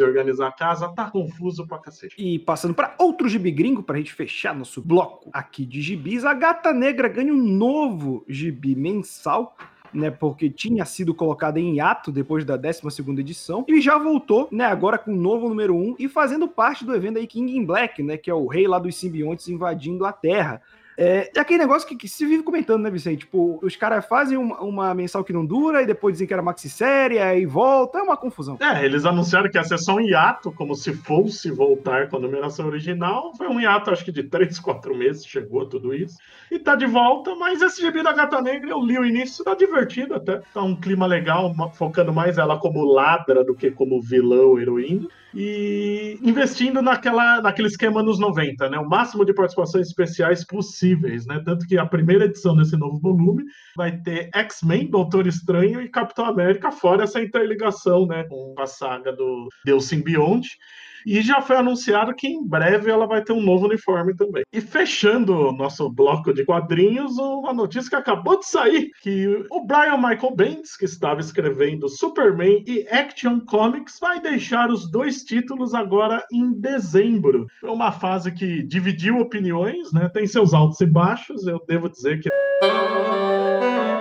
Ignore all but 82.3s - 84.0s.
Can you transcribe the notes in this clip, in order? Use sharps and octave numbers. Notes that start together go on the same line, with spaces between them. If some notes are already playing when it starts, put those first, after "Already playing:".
Already playing: C#5
G3
A3
G3
A3
G3
A3
G3 D5
D5
B4
C#5
B3 B4
A3 C#5
D5